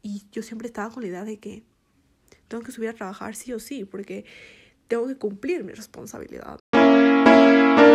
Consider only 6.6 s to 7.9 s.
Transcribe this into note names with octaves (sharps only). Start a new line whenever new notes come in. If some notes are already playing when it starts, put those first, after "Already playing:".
A#3 C#4 E4
A#3 C#4 E4
A#3 D4 A#4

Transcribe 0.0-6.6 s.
y yo siempre estaba con la idea de que tengo que subir a trabajar sí o sí, porque tengo que cumplir mi responsabilidad,